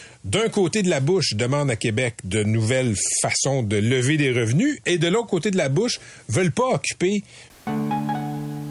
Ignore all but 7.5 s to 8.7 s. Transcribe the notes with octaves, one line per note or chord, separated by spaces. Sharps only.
D3 A3 F#5
G#5
G#5
F#5